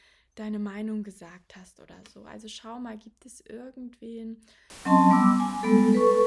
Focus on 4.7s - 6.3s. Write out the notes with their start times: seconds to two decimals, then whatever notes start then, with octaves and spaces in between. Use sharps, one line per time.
4.85 F#3 C4 C#4 D#5 A5 C6
5.10 G3 B3 D6 E6
5.40 G#5
5.63 G3 G#3 B3 A4
5.92 A4 B4 C#6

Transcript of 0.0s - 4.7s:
deine Meinung gesagt hast oder so. Also schau mal, gibt es irgendwen,